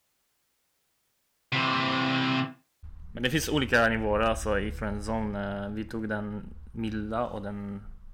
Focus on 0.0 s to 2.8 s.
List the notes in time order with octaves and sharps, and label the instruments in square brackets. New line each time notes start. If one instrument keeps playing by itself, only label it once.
[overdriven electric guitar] C3 E3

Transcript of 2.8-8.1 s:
Men det finns olika nivåer alltså i friendzone. Eh, Vi tog den milda och den